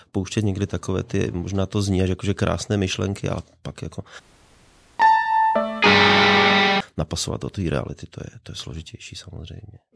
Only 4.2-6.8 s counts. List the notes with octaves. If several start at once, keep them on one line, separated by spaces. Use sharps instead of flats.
A5 A#5
A3 D5 E5
G2 G3 G#4 A#5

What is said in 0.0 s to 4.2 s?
pouštět někdy takové ty, možná to zní až jakože krásné myšlenky a pak jako